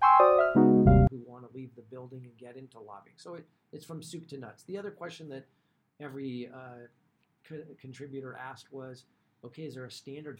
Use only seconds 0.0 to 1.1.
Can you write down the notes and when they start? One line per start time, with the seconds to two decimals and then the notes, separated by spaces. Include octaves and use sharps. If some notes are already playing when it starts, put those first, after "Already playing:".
0.02 G5 G#5 C6 C#6 E6
0.19 F#4 C5 D5 D#6
0.38 E5 F6
0.55 C#3 G#3 B3 D#4 F#4
0.85 G1 D#2 C3 G3 F5